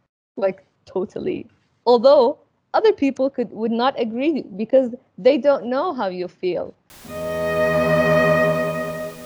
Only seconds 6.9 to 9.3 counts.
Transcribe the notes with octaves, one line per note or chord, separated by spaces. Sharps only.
E2 D#5